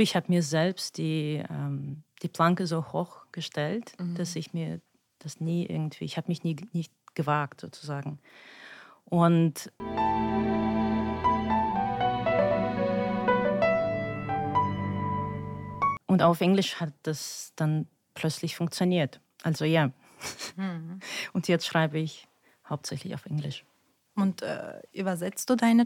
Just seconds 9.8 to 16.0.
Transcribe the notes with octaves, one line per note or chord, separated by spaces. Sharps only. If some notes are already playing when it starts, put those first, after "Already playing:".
Already playing: E2 B2 A3 E4 G4
A5
B5
A5
B1 A2 G3 B3 F#4 G5
F#5
E5
D5
E5
C#5
B4
D5
E5
A1 G2 D3
G5
B5
C#6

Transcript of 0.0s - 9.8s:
ich habe mir selbst die, ähm, die Planke so hoch gestellt, mhm. dass ich mir das nie irgendwie, ich habe mich nie nicht gewagt sozusagen. Und,